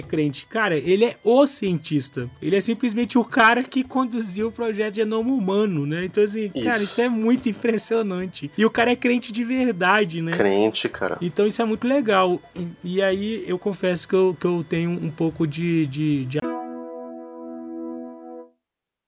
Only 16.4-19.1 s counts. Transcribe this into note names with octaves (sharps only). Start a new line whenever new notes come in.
B3 E4